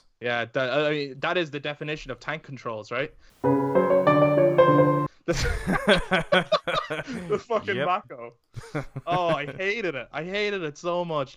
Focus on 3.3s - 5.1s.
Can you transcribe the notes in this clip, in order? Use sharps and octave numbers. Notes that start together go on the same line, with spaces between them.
C#3 B4
F#3 C5
C#5
D3 D5
D5
F3 C#5
C5
D3
C5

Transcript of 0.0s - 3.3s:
Yeah, that, I mean, that is the definition of tank controls, right?